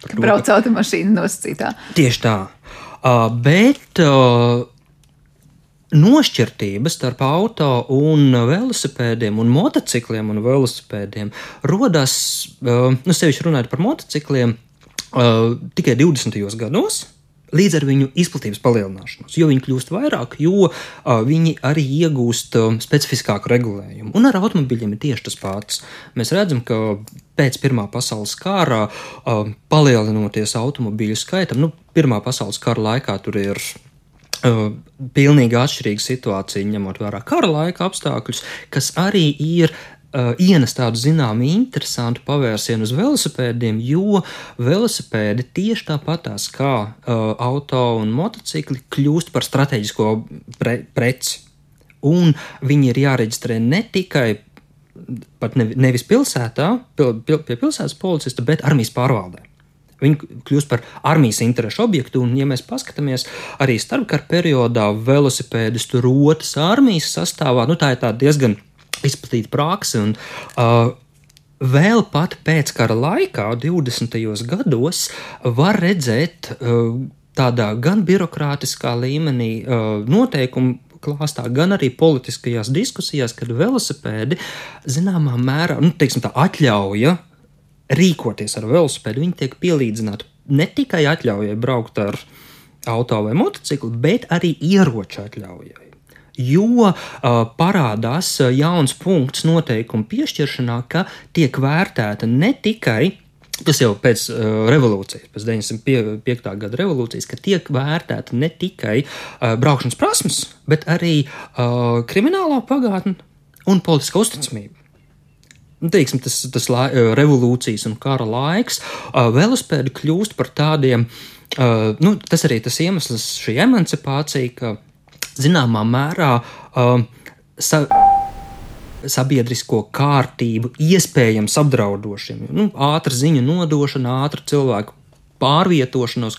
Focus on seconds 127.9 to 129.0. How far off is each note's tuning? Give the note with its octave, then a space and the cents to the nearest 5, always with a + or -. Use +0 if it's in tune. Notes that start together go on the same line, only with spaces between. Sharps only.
G5 +15